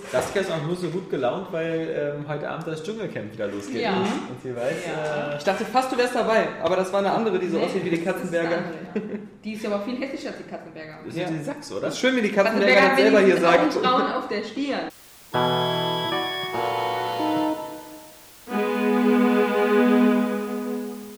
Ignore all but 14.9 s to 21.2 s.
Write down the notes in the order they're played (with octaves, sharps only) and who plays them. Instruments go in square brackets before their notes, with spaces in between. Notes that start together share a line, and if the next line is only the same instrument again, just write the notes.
[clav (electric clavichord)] B2 E3 [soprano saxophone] E4 [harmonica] A4 [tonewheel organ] G#6
[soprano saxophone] F#4 [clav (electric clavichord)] D5
[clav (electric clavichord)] A#2 [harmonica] A4 B4 F5
[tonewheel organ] D#4
[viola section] G#3 B3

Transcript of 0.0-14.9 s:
Saskia ist auch nur so gut gelaunt, weil ähm, heute Abend das Dschungelcamp wieder losgeht. Ja. Und sie weiß, Ja. Ich dachte fast, du wärst dabei, aber das war eine andere, die so Nee, aussieht wie die das ist Katzenberger. andere, ja. Die ist aber viel hässlicher als die Katzenberger. äh, ist Ja. die Sachs, oder? Das ist schön, wie die Katzenberger Katzenberger das selber hier sagt. Augenbrauen auf der Stirn.